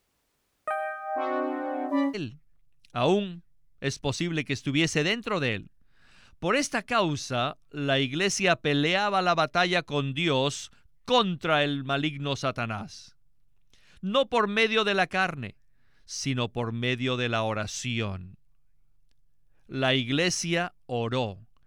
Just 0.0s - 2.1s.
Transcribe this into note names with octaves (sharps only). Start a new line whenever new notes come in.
D#5 G5
C4 D4 F#4
C#4 D5 B5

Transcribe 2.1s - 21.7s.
él. Aún es posible que estuviese dentro de él. Por esta causa, la iglesia peleaba la batalla con Dios contra el maligno Satanás no por medio de la carne, sino por medio de la oración. la iglesia oró,